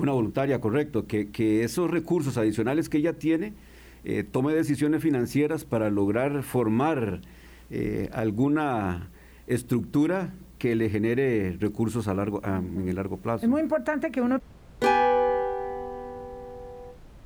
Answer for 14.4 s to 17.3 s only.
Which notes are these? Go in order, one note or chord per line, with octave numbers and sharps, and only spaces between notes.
B3 G4 G#5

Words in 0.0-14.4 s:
una voluntaria, correcto. Que, que esos recursos adicionales que ella tiene, tome decisiones financieras para lograr formar alguna estructura que le genere recursos a largo, en el largo plazo. Es muy importante que uno